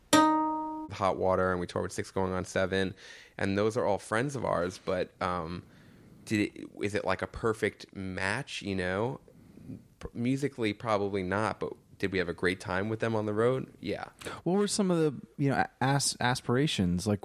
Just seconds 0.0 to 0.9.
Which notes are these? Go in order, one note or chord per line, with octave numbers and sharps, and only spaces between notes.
D#4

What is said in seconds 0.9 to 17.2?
with Hot Water and we toured with Six Going on Seven, and those are all friends of ours. But um, did it, is it like a perfect match? You know, P- musically probably not, but did we have a great time with them on the road? Yeah. What were some of the you know as- aspirations? Like,